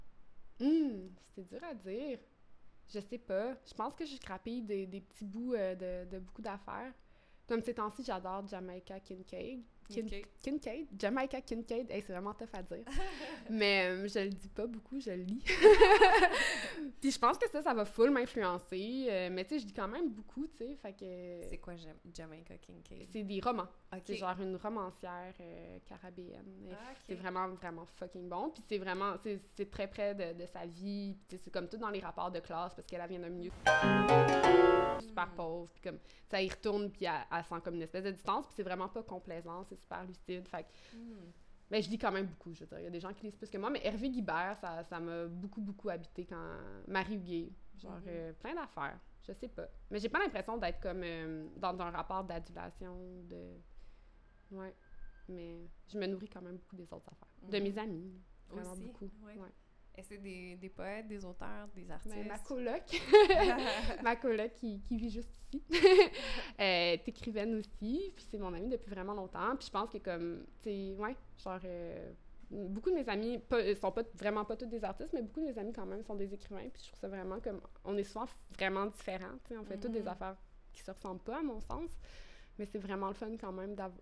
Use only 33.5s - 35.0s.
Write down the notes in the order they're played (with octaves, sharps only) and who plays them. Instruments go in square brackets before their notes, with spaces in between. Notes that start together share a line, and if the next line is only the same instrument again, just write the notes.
[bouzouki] A#4 C5 D#5 [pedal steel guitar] G5
[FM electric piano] C#3 G3 B3 [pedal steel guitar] G#4
[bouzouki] C3 F#5 A5 [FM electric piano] C#4 A#4
[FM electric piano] C#4 [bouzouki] F4 F#4
[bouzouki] D3 B3 [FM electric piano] F4 F#4 B4 [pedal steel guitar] A4 C#5 F5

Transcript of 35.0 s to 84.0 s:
super Mm. pauvre. Puis comme, ça y retourne, puis elle, elle sent comme une espèce de distance. Puis c'est vraiment pas complaisant, c'est super lucide. Fait que, Hmm. Ben, je lis quand même beaucoup, je veux dire. Il y a des gens qui lisent plus que moi. Mais Hervé Guibert, ça ça m'a beaucoup, beaucoup habité quand... Marie Huguet. Genre, Mhm. euh, plein d'affaires. Je sais pas. Mais j'ai pas l'impression d'être comme euh, dans un rapport d'adulation, de... Ouais. Mais je me nourris quand même beaucoup des autres affaires. De Mhm. mes amis. Vraiment Aussi, beaucoup. ouais. Ouais. C'est des, des poètes, des auteurs, des artistes? Mais ma coloc, ma coloc qui, qui vit juste ici, euh, est écrivaine aussi, puis c'est mon amie depuis vraiment longtemps, puis je pense que comme, tu sais, ouais, genre, euh, beaucoup de mes amis, pas, ils sont pas vraiment pas tous des artistes, mais beaucoup de mes amis quand même sont des écrivains, puis je trouve ça vraiment comme, on est souvent vraiment différents, tu sais, on fait toutes des Mhm. affaires qui se ressemblent pas à mon sens, mais c'est vraiment le fun quand même